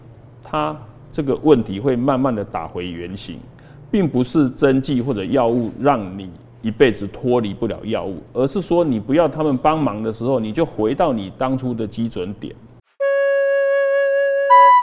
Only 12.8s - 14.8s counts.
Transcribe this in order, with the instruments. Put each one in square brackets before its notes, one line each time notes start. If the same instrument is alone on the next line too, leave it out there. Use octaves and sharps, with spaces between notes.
[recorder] C#5
[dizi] B5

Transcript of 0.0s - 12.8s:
他这个问题会慢慢的打回原形，并不是针剂或者药物让你。一辈子脱离不了药物，而是说你不要他们帮忙的时候，你就回到你当初的基准点。